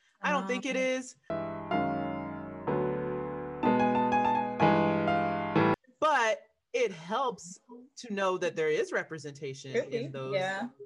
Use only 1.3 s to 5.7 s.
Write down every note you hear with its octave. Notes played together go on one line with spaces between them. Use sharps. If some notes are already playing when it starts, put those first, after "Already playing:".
Already playing: G2 E3 G#3 E5
F#2 D#3 G#3 C#4 F5
D2 D3 F#3 B3
B2 G#3 B3 A5
G#5
A5
G#5
A5
G#5
G2 E3 G#3 G#5
F5
A2 E3 G3